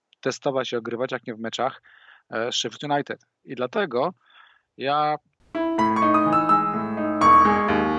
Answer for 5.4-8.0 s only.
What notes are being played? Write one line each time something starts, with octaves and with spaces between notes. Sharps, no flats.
E4
A2 B5
C#6
D#4
D#6
E3
E6
G#3 E6
A2
D#4
E1 C#6
G#3
D#2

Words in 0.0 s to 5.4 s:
testować i ogrywać, jak nie w meczach e, Sheffield United. I dlatego ja